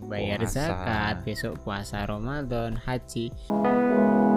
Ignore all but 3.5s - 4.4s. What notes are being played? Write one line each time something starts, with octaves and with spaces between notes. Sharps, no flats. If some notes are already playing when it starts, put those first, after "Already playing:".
Already playing: C#3 E3 G#3
B3
F#2 C#3 E3 G#3